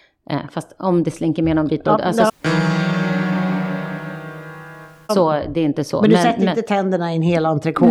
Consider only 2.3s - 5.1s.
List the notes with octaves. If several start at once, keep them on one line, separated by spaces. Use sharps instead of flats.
D#3 E3 F#3 D4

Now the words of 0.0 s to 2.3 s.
Eh, fast om det slinker med någon bit Ja, alltså ja.